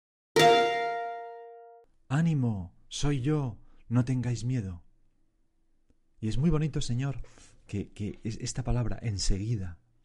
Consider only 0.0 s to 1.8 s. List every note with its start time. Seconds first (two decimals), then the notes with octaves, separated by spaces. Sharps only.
0.36 A#4 F5